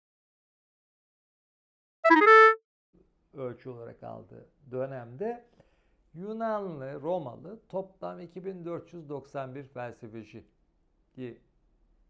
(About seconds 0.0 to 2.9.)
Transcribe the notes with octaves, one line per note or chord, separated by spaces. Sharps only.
E5
E4
D#4
G#4
A4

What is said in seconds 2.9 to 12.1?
ölçü olarak aldığı dönemde Yunanlı, Romalı toplam 2491 felsefeci